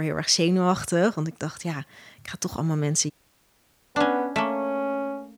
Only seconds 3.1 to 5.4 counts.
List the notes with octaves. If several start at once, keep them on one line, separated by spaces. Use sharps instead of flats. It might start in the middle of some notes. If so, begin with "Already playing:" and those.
B3 C#4 D4
A3 A#3 C#4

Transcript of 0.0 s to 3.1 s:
heel erg zenuwachtig. Want ik dacht, ja, ik ga toch allemaal mensen